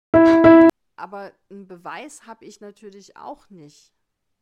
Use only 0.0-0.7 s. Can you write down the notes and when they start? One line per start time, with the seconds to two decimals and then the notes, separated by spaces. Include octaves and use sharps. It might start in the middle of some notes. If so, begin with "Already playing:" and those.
0.14 E4
0.44 E4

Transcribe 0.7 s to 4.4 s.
aber einen Beweis habe ich natürlich auch nicht.